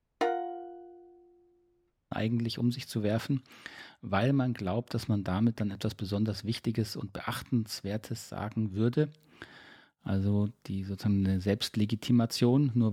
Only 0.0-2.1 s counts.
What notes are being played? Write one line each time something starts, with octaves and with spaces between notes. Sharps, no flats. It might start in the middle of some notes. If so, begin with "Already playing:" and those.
F4 A#4 F#5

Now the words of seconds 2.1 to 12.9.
eigentlich um sich zu werfen, weil man glaubt, dass man damit dann etwas besonders Wichtiges und Beachtenswertes sagen würde. Also die sozusagen eine Selbstlegitimation, nur